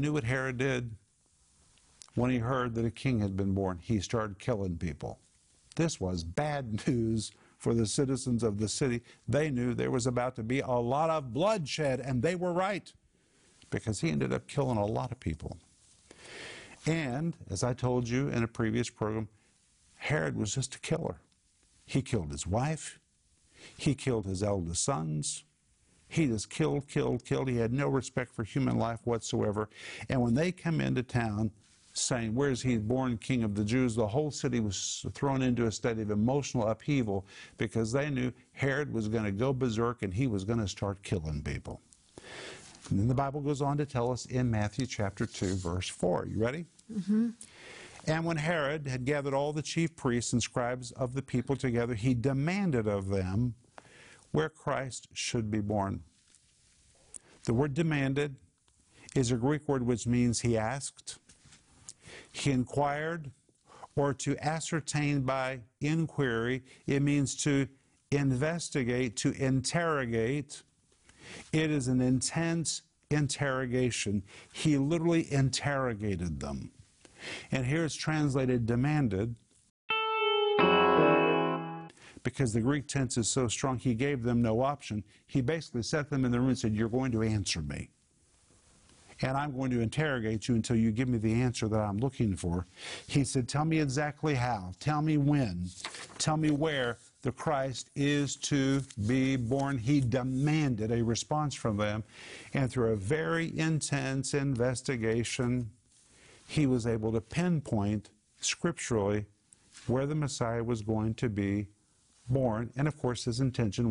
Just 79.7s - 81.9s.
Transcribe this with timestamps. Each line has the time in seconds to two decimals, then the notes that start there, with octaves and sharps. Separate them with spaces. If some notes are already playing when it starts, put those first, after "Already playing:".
79.90 A4
80.20 G#4
80.59 F2 F#3 C4 E4 F#4
80.97 D#3 E3 D4
81.31 E3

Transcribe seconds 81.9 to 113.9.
because the Greek tense is so strong, he gave them no option. He basically set them in the room and said, You're going to answer me and I'm going to interrogate you until you give me the answer that I'm looking for. He said, Tell me exactly how. Tell me when. Tell me where the Christ is to be born. He demanded a response from them. And through a very intense investigation, he was able to pinpoint scripturally where the Messiah was going to be born. And of course, his intention